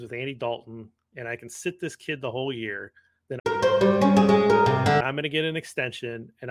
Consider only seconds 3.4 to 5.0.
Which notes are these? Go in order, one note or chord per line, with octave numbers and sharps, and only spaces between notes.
A#4
C5
G3
C#4
G#4
G#3
A#4
C3
D3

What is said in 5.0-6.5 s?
I'm going to get an extension and